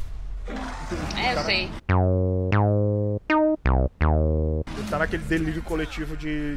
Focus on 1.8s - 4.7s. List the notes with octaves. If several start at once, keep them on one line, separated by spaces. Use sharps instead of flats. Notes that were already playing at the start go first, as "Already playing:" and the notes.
F#2
G#2
D#4
C2
D#2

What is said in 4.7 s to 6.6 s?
Ele tá naquele delírio coletivo de.